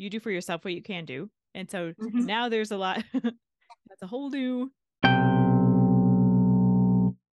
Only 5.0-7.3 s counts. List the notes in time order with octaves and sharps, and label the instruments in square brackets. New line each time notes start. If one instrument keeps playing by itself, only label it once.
[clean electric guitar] B1 C3 G5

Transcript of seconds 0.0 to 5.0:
You do for yourself what you can do. And so mm-hmm. now there's a lot that's a whole new